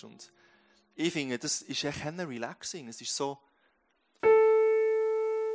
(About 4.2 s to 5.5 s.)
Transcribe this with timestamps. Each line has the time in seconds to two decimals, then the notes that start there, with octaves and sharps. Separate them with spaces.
4.23 A4